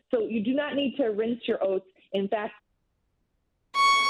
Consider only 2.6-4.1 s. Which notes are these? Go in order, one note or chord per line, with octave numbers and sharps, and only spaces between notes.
C#6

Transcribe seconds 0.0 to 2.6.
So you do not need to rinse your oats. In fact,